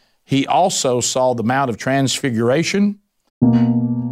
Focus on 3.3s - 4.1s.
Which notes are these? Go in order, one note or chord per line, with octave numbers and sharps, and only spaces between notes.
B2 A#3